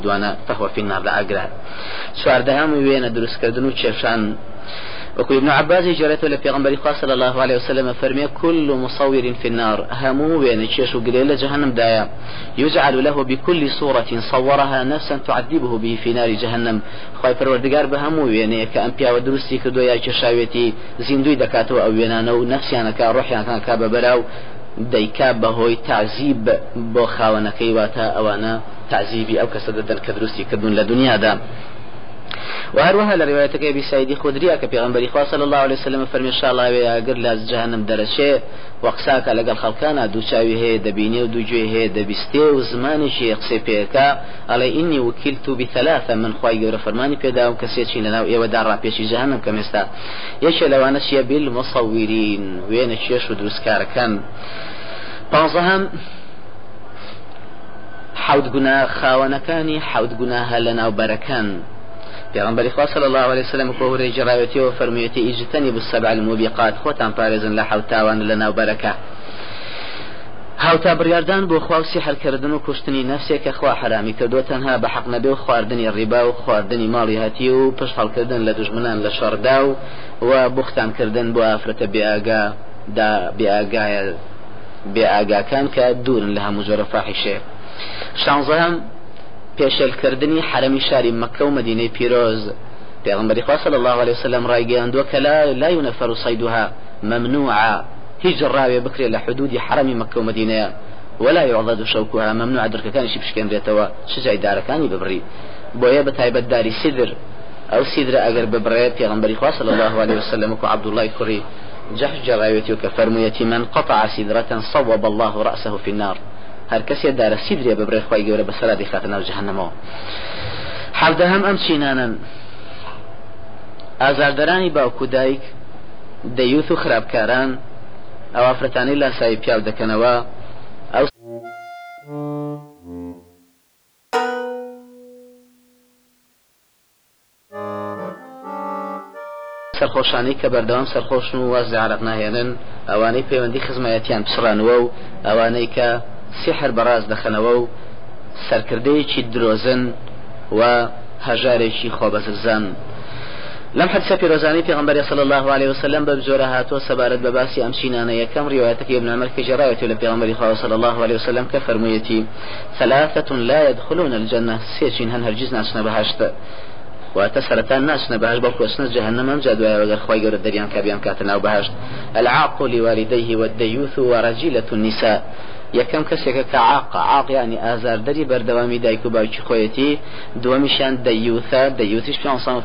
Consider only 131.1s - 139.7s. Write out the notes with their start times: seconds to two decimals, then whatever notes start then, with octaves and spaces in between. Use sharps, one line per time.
131.17 A#2
131.44 F5
132.04 D3
132.78 F2
134.13 B3 A#4 B4
137.52 G#2 G#3 G#4 D5
137.95 E3 F#3 G#3 A3 A4 D5
138.18 C4
138.43 G3 C#4 D4 G4 A4
139.14 A#4 D5